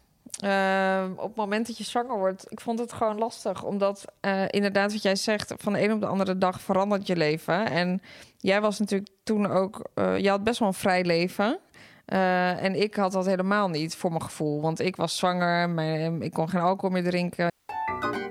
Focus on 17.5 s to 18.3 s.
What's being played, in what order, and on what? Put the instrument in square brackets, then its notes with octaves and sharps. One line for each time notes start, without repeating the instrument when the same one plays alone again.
[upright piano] F#5 G#5 [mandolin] A5
[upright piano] B1 D6 B6
[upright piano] A#2 D4 G#4 [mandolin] C6 D#6 F#6
[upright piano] G3 A#3 [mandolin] F#5 G5 C6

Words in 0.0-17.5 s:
Eh, op het moment dat je zwanger wordt, ik vond het gewoon lastig. Omdat eh, inderdaad, wat jij zegt, van de een op de andere dag verandert je leven. En jij was natuurlijk toen ook, eh, je had best wel een vrij leven. Eh, en ik had dat helemaal niet voor mijn gevoel. Want ik was zwanger, mijn, ik kon geen alcohol meer drinken.